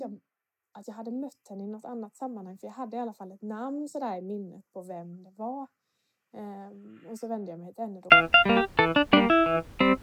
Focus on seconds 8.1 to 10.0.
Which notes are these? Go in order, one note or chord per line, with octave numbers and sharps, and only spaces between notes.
E3 F5
F5
G3 A#3
G4
E3 A4
D4
G3 A#3 D4
E4
E3
G3 C4